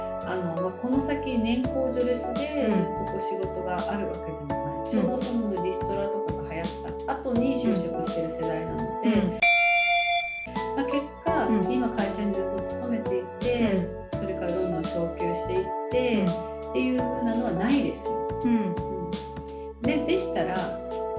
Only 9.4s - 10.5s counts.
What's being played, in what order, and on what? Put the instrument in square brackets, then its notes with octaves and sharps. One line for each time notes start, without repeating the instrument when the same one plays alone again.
[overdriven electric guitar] F5 [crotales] D7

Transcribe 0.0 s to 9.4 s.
あの、まあ、この先年功序列でずうん。っと仕事があるわけでもない、ちょうどそのリストラとかが流行った後に就職してる世代なので、